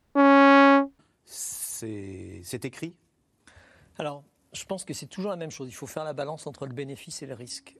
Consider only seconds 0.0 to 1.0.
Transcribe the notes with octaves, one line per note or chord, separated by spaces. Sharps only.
C#4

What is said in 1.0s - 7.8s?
C'est c'est écrit Alors, je pense que c'est toujours la même chose. Il faut faire la balance entre le bénéfice et le risque.